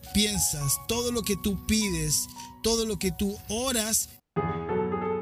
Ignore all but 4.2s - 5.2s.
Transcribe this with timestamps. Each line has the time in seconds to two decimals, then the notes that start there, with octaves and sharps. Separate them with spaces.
4.36 E2 G#4
4.68 B2 F#3 A4
4.92 G#4
5.02 A4